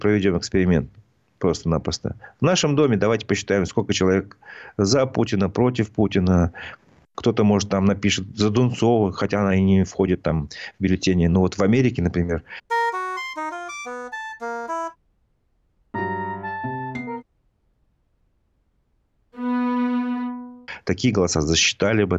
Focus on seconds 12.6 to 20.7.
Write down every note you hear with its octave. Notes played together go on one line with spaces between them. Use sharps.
A#4
F#4
C6
D#4
F4
D6
B3
A5
A#3
E4
G2 F#3 A#5
A5
C3
B3 C7
A#4
B3